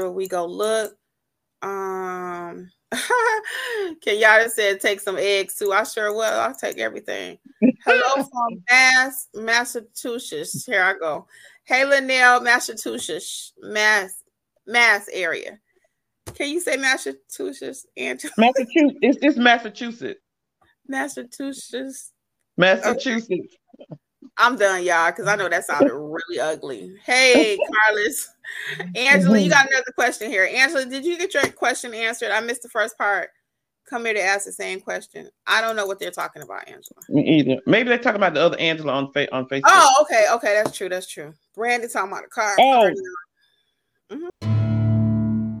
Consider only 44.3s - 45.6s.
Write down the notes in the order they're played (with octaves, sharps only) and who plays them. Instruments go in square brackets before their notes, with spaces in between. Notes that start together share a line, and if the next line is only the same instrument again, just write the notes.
[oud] D2 A2 E4